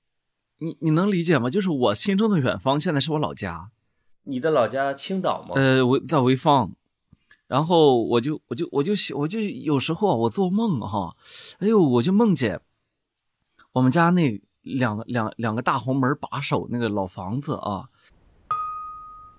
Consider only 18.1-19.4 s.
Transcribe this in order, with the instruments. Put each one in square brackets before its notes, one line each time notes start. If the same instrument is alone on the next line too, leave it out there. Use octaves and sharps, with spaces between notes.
[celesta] D#6